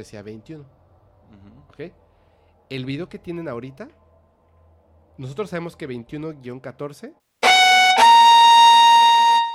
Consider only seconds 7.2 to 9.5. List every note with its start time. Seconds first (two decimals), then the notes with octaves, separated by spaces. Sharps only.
7.42 F#5
7.98 A#5